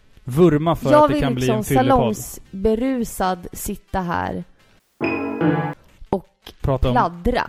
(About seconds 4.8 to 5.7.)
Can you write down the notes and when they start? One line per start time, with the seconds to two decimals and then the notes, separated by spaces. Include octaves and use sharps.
5.01 F#1 E4 D#7
5.41 D3 E3